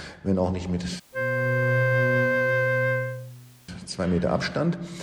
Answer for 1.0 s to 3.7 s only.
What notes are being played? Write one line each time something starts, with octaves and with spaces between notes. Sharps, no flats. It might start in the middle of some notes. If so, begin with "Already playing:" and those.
B2 C5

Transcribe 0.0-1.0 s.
wenn auch nicht mit